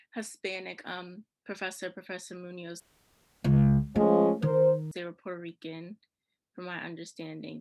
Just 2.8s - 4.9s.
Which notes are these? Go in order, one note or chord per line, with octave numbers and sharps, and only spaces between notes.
C#2
F3 G#3 A3 C#4
D#3 A#4 C5